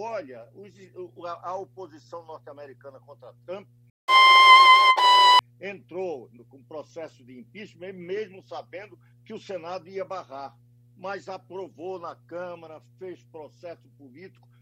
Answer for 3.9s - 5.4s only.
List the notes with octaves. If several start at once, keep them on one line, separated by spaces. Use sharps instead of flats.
C6
B5